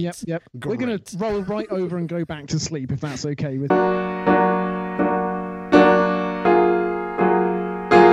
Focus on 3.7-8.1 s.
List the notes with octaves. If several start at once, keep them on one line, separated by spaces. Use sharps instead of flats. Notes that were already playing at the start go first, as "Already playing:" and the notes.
Already playing: F#3 A#3 D4 F#4
F#3 A#3 D4 F#4
F#3 A#3 D4 F#4
F#3 A#3 D4 F#4
F#3 A#3 F4 G#4
F#3 A#3 F4 G#4
F#3 A#3 F4 G#4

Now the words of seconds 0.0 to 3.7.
Yep, yep. We're going to roll right over and go back to sleep if that's okay with